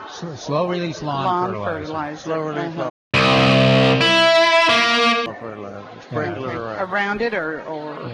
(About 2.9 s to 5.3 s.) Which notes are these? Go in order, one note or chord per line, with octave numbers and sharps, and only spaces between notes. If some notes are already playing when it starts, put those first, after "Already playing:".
C2
E4
A#3